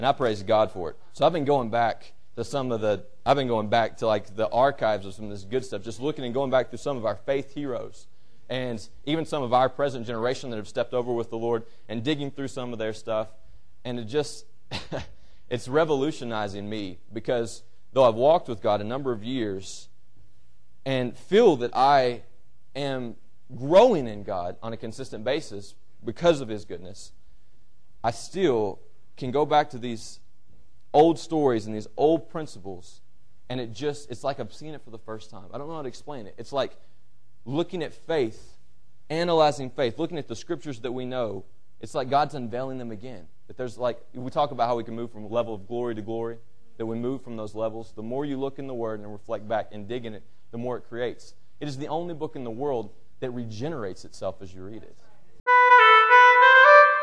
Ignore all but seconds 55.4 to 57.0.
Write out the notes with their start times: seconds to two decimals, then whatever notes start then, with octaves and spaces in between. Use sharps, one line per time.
55.47 B4
55.70 B4
55.79 A4
56.10 B4
56.42 C5
56.54 C5
56.65 D5